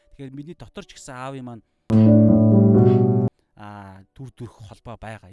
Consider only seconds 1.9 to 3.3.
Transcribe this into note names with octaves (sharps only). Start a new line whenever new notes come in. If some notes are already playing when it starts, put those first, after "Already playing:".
Already playing: A2
D4
A2
G3
B2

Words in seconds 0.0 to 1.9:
Тэгэхээр миний дотор ч гэсэн аавын маань